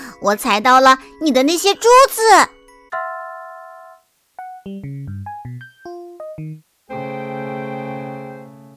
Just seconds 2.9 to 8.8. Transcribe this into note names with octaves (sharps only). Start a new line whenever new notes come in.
E5 F#5 C6 E6 F6 A6
F#5
G3
C#3
G2
G#5
B2
G6
F4
D#5
D#3
C#3 A3 G#4 C5 G5